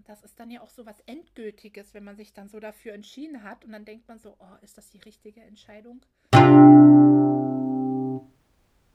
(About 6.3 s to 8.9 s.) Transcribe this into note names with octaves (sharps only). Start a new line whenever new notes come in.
C3 D4 F4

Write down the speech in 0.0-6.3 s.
Das ist dann ja auch so was Endgültiges, wenn man sich dann so dafür entschieden hat. Und dann denkt man so, oh, ist das die richtige Entscheidung?